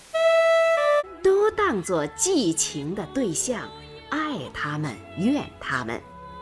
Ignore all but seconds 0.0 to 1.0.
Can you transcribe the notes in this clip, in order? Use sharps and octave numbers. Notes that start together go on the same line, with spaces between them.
E5
D5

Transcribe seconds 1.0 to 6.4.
都当作寄情的对象，爱他们，怨他们。